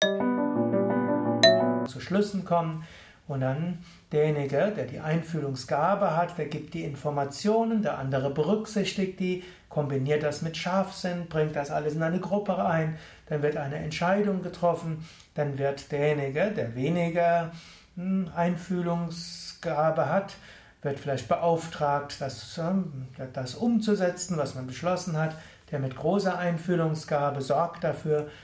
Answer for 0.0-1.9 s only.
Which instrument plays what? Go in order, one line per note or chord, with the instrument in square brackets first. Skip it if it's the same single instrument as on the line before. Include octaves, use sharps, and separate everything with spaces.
[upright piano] G3 [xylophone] D#5
[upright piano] B3
D4
A#2
G3
B3
D4
A#2
[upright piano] F#3 [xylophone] E5
[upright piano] B3